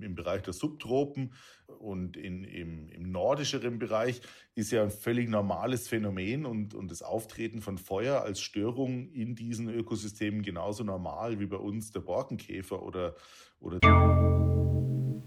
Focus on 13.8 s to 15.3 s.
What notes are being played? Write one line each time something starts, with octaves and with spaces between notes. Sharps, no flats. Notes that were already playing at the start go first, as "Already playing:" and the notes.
F2 C3 G#3 A3 D#4 D6 C7 C#7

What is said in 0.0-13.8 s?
im, Bereich der Subtropen und in, im, im nordischeren Bereich, ist ja ein völlig normales Phänomen und, und das Auftreten von Feuer als Störung in diesen Ökosystemen genauso normal wie bei uns der Borkenkäfer oder, oder